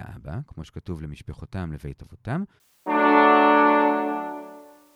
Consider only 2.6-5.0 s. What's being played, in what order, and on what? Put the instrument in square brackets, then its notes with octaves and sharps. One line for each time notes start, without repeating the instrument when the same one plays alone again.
[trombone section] F#3 A3 D4